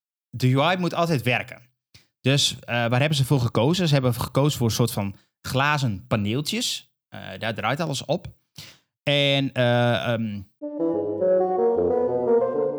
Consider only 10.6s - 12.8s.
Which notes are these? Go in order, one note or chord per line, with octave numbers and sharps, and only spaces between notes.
D4
E3
G#2
F#3
F#4
A#3
F2
B3
B2
A#3
C5
D3